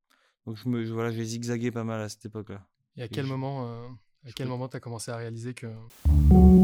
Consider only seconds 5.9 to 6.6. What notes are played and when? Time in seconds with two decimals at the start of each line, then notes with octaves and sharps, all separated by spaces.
6.05 D2
6.31 F#3